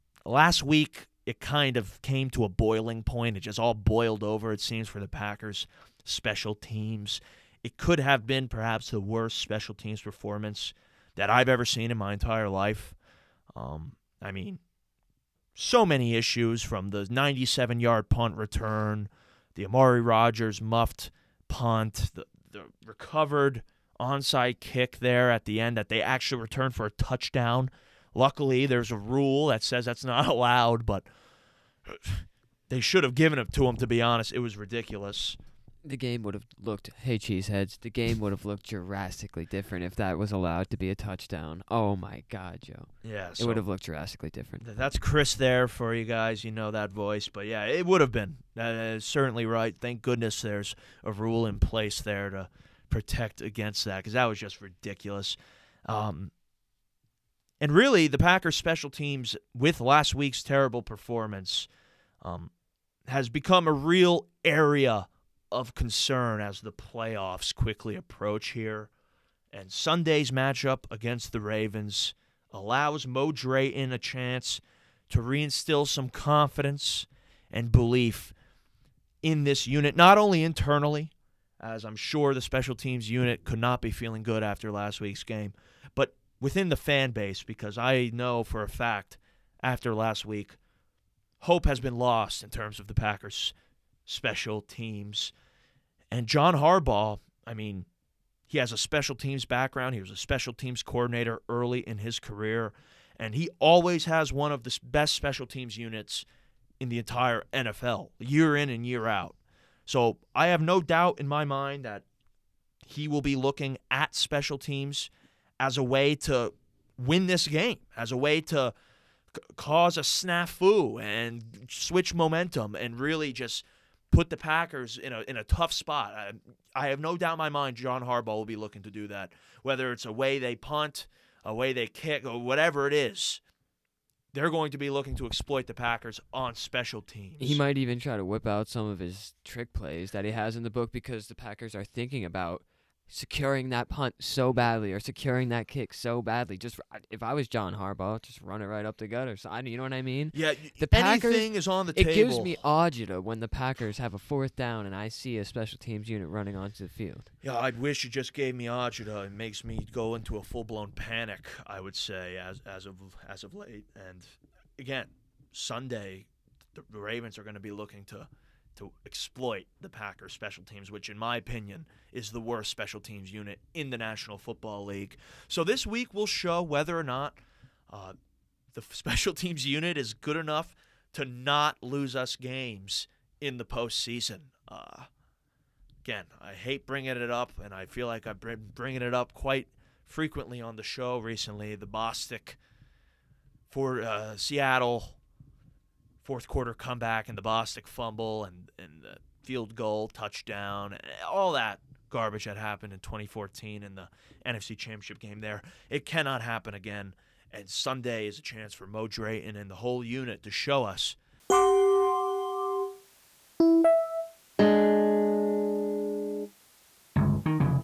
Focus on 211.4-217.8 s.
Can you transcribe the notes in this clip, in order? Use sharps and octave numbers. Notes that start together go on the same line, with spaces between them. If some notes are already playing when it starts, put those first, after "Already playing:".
G4 F#5 C6 D6
E4
E5
G#3 D4
G1 C#2
D#3
F1 C#3 E3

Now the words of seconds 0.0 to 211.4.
last week, it kind of came to a boiling point. It just all boiled over, it seems, for the Packers' special teams. It could have been perhaps the worst special teams performance that I've ever seen in my entire life. Um, I mean, so many issues from the 97 yard punt return, the Amari Rodgers muffed punt, the, the recovered onside kick there at the end that they actually returned for a touchdown. Luckily, there's a rule that says that's not allowed, but they should have given it to him, to be honest. It was ridiculous. The game would have looked, hey, cheeseheads, the game would have looked drastically different if that was allowed to be a touchdown. Oh my God, Joe. Yeah, It would have looked drastically different. Th- That's Chris there for you guys. You know that voice. But yeah, it would have been. That is certainly right. Thank goodness there's a rule in place there to protect against that because that was just ridiculous. Um, and really, the Packers special teams, with last week's terrible performance, um, has become a real area of concern as the playoffs quickly approach here. And Sunday's matchup against the Ravens allows Mo Drayton a chance to reinstill some confidence and belief in this unit, not only internally, as I'm sure the special teams unit could not be feeling good after last week's game, but within the fan base, because I know for a fact after last week, hope has been lost in terms of the Packers' special teams. And John Harbaugh, I mean, he has a special teams background. He was a special teams coordinator early in his career, and he always has one of the best special teams units in the entire NFL, year in and year out. So I have no doubt in my mind that he will be looking at special teams as a way to win this game, as a way to c- cause a snafu and switch momentum and really just put the Packers in a in a tough spot. I, I have no doubt in my mind John Harbaugh will be looking to do that, whether it's a way they punt, a way they kick, or whatever it is. They're going to be looking to exploit the Packers on special teams. He might even try to whip out some of his trick plays that he has in the book because the Packers are thinking about securing that punt so badly or securing that kick so badly. Just if I was John Harbaugh, just run it right up the gutter. So I, you know what I mean? Yeah, The Packers- anything is on the It table. gives me agita when the Packers have a fourth down and I see a special teams unit running onto the field. Yeah, I wish you just gave me agita. It makes me go into a full blown panic. I would say as as of as of late. And again, Sunday, the Ravens are going to be looking to to exploit the Packers special teams, which in my opinion is the worst special teams unit in the National Football League. So this week will show whether or not uh, the special teams unit is good enough to not lose us games in the postseason. Uh, again, I hate bringing it up, and I feel like I've been bringing it up quite frequently on the show recently. The Bostick for uh, Seattle fourth quarter comeback and the Bostick fumble and, and the field goal touchdown, all that garbage that happened in 2014 in the NFC Championship game there. It cannot happen again. And Sunday is a chance for Mo Drayton and the whole unit to show us